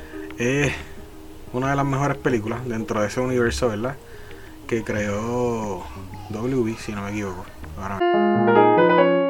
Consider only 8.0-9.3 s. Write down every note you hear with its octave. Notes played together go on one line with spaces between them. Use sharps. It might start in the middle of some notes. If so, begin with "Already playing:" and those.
Already playing: F4
G#3
A#2
A#4
D#4 G#4
F3 B4
B4
C#4 C#5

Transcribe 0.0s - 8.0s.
es una de las mejores películas dentro de ese universo, ¿verdad? Que creó WB, si no me equivoco, ahora